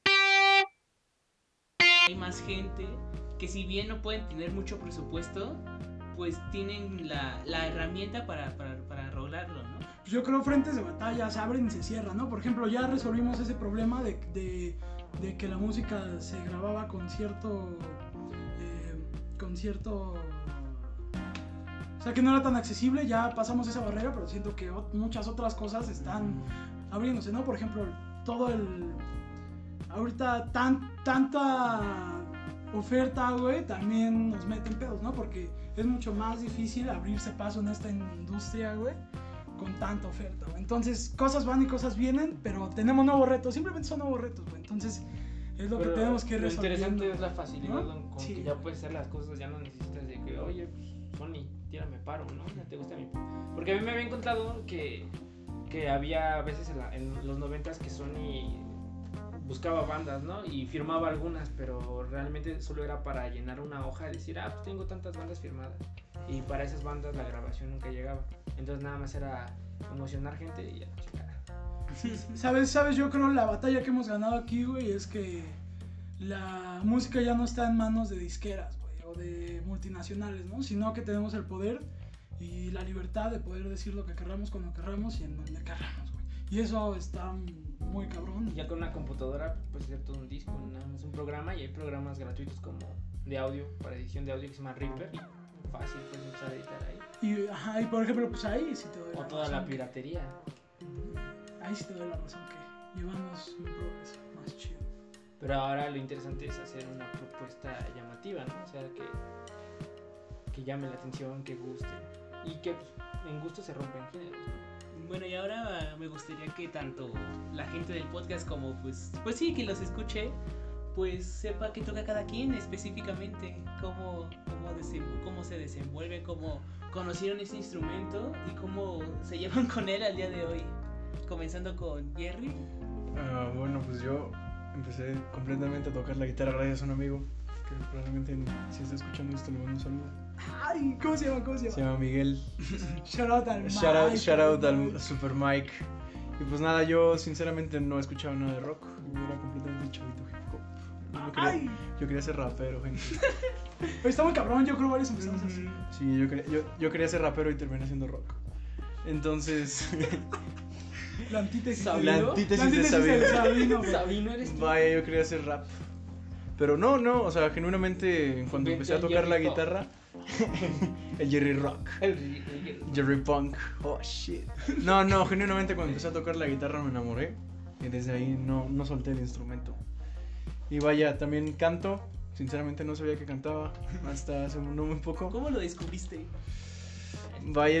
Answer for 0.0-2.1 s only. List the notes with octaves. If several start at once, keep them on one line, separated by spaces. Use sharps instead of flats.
G4
F4